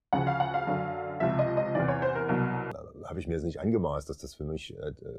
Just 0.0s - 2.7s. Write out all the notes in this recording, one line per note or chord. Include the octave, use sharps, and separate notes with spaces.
D2 C#3 F3 F#5
F5
F#5
F5
F#2 D3 F#3
C#2 C3 F3 E5
D#5
D#5
E2 C3 E3 D5
C#5
C5
A#4
C2 B2 F#3